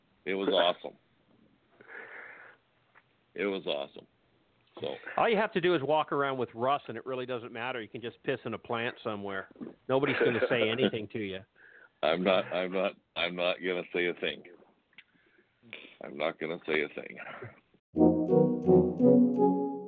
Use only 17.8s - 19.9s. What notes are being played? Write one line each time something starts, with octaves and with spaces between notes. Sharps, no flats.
F2 F3 A#3 D#4 F#4
D#3 F#3 B3 F#4 A#4
F2 D#3 F#3 B3 F#4
C#3 F#3 B3
F#3 C#4 G#4